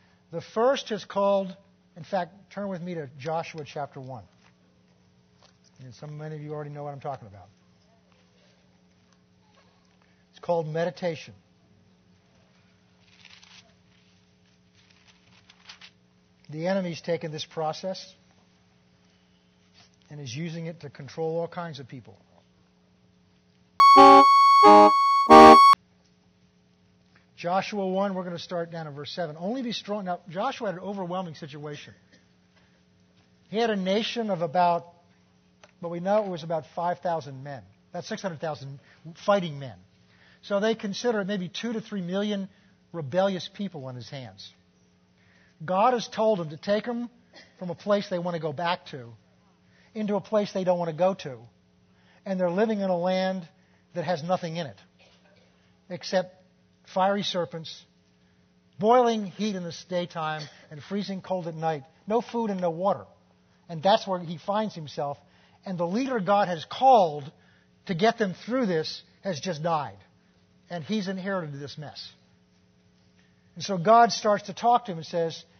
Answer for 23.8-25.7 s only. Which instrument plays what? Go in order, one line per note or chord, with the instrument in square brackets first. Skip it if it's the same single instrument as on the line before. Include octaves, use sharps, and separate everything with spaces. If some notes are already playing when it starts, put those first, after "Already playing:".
Already playing: [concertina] C#6
C#4 G4
G#3 D#4 G#4
A#3 D#4 G4 C#6